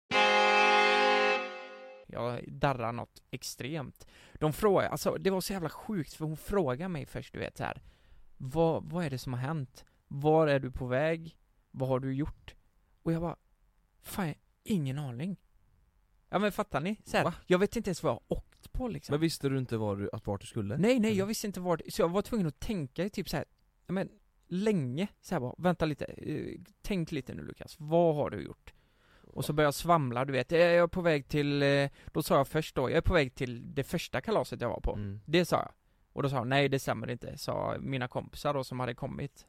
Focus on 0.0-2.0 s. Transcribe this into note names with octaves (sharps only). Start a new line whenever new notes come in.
G#3 C4 F#4 C5 G#5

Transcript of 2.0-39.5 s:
Jag darrade något extremt. De frågade, alltså det var så jävla sjukt för hon frågade mig först du vet så här. Vad, vad är det som har hänt? Var är du på väg? Vad har du gjort? Och jag bara, fan ingen aning. Ja men fattar ni? Så här, jag vet inte ens vad jag har på liksom. Men visste du inte var du, att vart du skulle? Nej, nej, jag visste inte vart, så jag var tvungen att tänka i typ så här, ja, men länge, så här bara, vänta lite, eh, tänk lite nu Lukas, vad har du gjort? Och så började jag svamla, du vet, jag är på väg till, eh, då sa jag först då, jag är på väg till det första kalaset jag var på, Mm. det sa jag Och då sa jag, nej det stämmer inte, sa mina kompisar då som hade kommit,